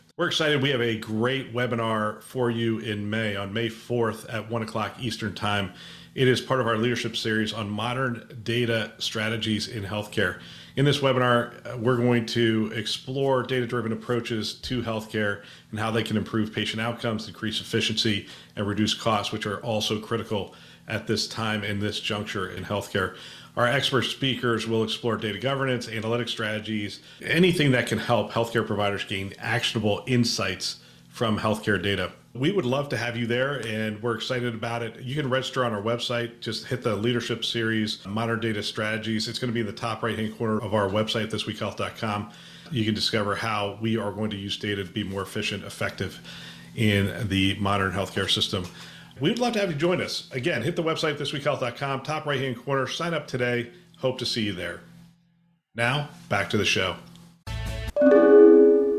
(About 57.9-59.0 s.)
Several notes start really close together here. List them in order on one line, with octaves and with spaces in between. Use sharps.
D5 C4 C#4 G#4 E4